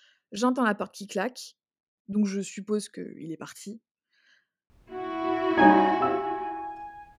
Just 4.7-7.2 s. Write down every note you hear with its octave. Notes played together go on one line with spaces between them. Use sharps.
E4 F#4
G3 C#4 D#4 G#5
G4 F5 E6